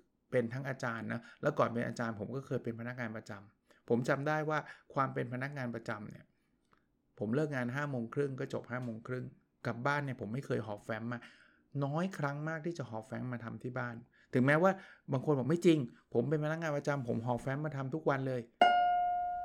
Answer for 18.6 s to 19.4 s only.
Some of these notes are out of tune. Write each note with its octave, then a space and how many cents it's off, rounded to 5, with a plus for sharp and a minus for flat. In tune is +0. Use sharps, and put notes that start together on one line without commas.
F5 +35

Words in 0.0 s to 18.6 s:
เป็นทั้งอาจารย์นะแล้วก่อนเป็นอาจารย์ผมก็เคยเป็นพนักงานประจำผมจำได้ว่าความเป็นพนักงานประจำเนี่ย ผมเลิกงาน5้าโมงครึ่งก็จบ5้าโมงครึ่ง กลับบ้านเนี่ยผมไม่เคยหอบแฟ้มมาน้อยครั้งมากที่จะหอบแฟ้มมาทำที่บ้านถึงแม้ว่าบางคนบอกไม่จริงผมเป็นพนักงานประจำผมหอบแฟ้มมาทำทุกวันเลย